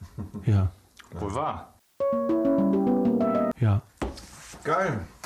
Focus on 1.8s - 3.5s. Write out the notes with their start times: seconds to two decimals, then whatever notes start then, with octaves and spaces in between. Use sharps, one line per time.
2.00 C#5
2.13 A#3
2.29 E4
2.45 C#4
2.58 G3
2.73 G4
2.87 B3
3.05 A#3
3.21 E5
3.35 D#5